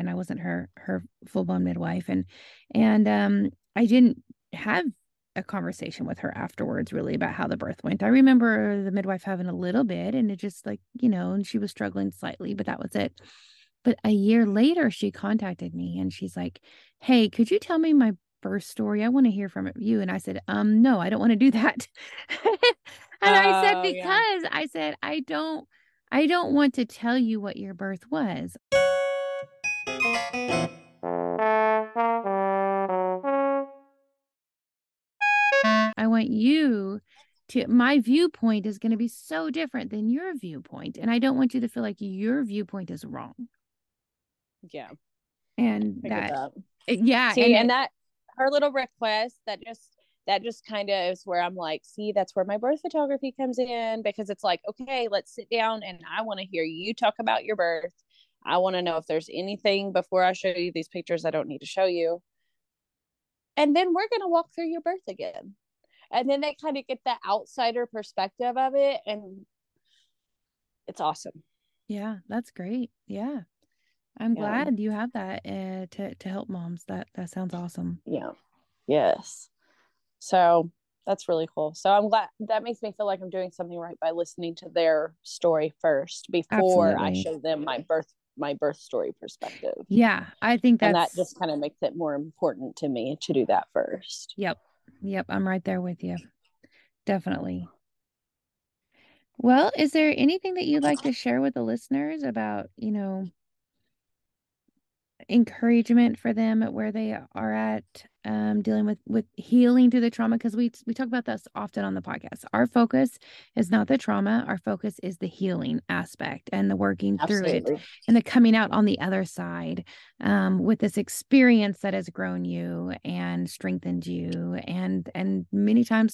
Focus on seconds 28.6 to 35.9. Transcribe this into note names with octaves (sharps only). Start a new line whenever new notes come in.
C#5 F#5
G#5
C3 G#4
A#3 C6 D#6
C#5 F5 A5 B5 D6
B3
A#1 E2 C#3 E4 C5 F#5
F2
A3
A#3
G3
F#3
C#4
G#5
C#5
A3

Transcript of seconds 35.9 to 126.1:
I want you to my viewpoint is going to be so different than your viewpoint and i don't want you to feel like your viewpoint is wrong. Yeah. And that, that, eh, yeah see and, and that her little request that just that just kind of is where i'm like see that's where my birth photography comes in because it's like okay let's sit down and i want to hear you talk about your birth. I want to know if there's anything before i show you these pictures i don't need to show you and then we're going to walk through your birth again. And then they kind of get the outsider perspective of it and it's awesome. Yeah that's great. Yeah. I'm yeah. glad you have that uh, to to help moms. That that sounds awesome. Yeah. Yes. So that's really cool. So i'm glad that makes me feel like i'm doing something right by listening to their story first before Absolutely. i show them my birth my birth story perspective yeah i think that and that just kind of makes it more important to me to do that first yep Yep, I'm right there with you. Definitely. Well, is there anything that you'd like to share with the listeners about, you know, encouragement for them at where they are at um, dealing with with healing through the trauma because we we talk about this often on the podcast. Our focus is not the trauma our focus is the healing aspect and the working Absolutely. through it and the coming out on the other side um, with this experience that has grown you and strengthened you and and many times